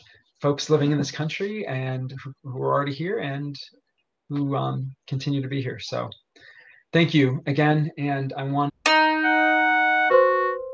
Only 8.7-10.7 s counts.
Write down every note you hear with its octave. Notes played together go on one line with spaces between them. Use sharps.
D#4
F#5
F#4 B4 C5 C6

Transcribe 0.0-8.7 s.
folks living in this country and who, are already here and who um, continue to be here. So thank you again and i want